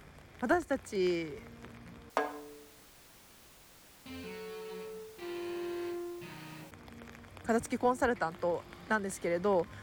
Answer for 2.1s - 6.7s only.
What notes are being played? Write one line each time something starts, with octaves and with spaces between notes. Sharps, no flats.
D3
F2 C4
F#3 A4
F4 G4 B4
D#3 F#3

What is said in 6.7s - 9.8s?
片付けコンサルタントなんですけれど